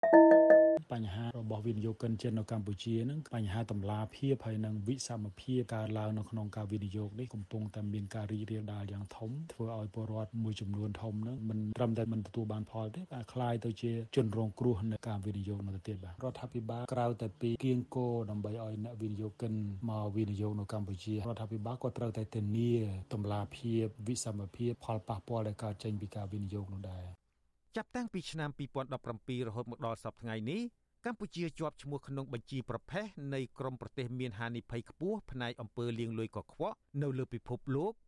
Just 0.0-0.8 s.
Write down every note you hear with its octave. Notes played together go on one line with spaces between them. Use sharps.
E5
E4 D#5
B4 D#5
B4 D#5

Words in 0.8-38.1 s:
បញ្ហារបស់វិនិយោគិនចិននៅកម្ពុជានឹងបញ្ហាតម្លាភាពហើយនិងវិសមភាពកើតឡើងនៅក្នុងការវិនិយោគនេះកំពុងតែមានការរីករាលដាលយ៉ាងធំធ្វើឲ្យពលរដ្ឋមួយចំនួនធំនឹងមិនត្រឹមតែមិនទទួលបានផលទេតែคล้ายទៅជាជនរងគ្រោះនៃការវិនិយោគនៅទៅទៀតបាទរដ្ឋាភិបាលក្រៅតែពីគៀងគោដើម្បីឲ្យអ្នកវិនិយោគិនមកវិនិយោគនៅកម្ពុជារដ្ឋាភិបាលក៏ត្រូវតែធានាតម្លាភាពវិសមភាពផលប៉ះពាល់ដែលកើតចេញពីការវិនិយោគនោះដែរចាប់តាំងពីឆ្នាំ 2017រហូតមកដល់សប្តាហ៍នេះ កម្ពុជាជាប់ឈ្មោះក្នុងបញ្ជីប្រភេទនៃក្រុមប្រទេសមានហានិភ័យខ្ពស់ផ្នែកអំពើលាងលុយកខ្វក់នៅលើពិភពលោក